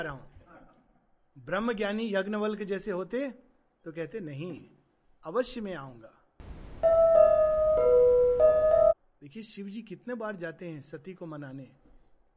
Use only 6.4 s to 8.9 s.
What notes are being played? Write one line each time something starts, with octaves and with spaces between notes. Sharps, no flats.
E5
D#5
B4
D#5
E5